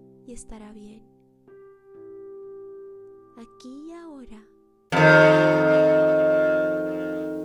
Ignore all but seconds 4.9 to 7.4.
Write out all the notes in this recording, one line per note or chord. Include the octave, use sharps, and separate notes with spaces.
F2 D#3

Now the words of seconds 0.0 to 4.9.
y estará bien. Aquí y ahora